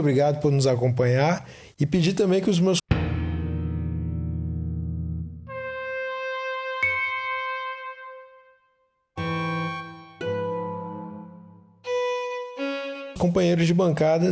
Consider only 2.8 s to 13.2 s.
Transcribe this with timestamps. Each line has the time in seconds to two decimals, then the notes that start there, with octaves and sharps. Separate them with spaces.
2.91 E2 A#2 D3 D#3
5.49 C5
6.83 C#7
9.17 G#2 E3 G5 C#6
10.21 G#2 F3 B4
11.85 B4
12.57 C#4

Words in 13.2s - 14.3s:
companheiros de bancada